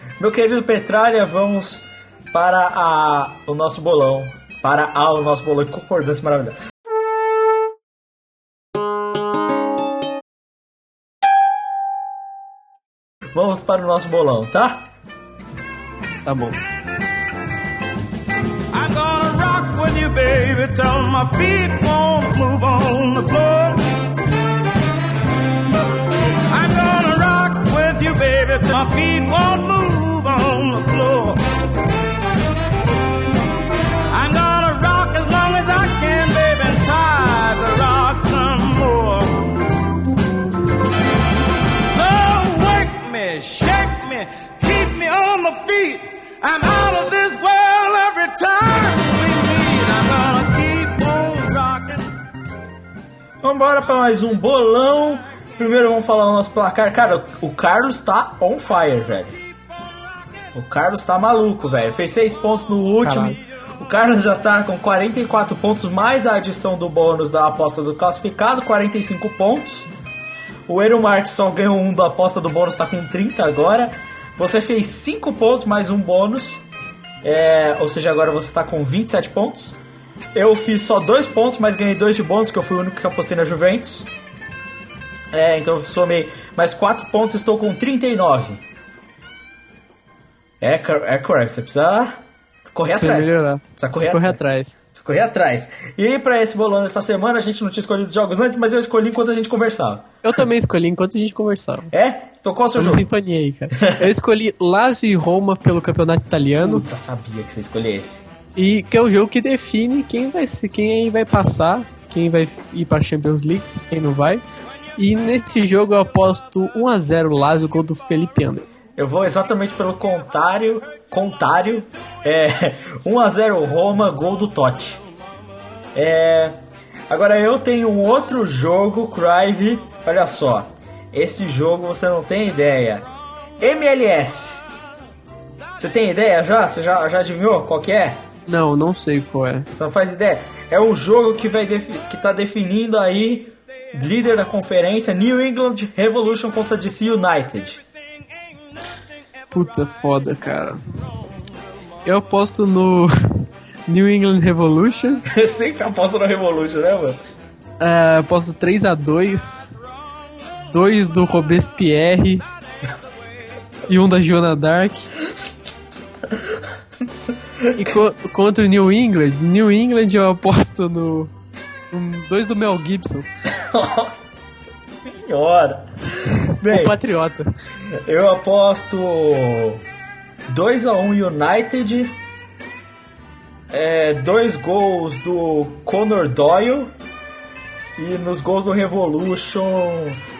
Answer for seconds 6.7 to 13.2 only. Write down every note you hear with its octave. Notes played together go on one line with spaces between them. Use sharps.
A4
G#3
G#3
D#4
C#4
A5
D#5
G5 G#5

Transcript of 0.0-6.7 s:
meu querido Petralha, vamos para a, o nosso bolão. Para a, o nosso bolão, que concordância maravilhosa.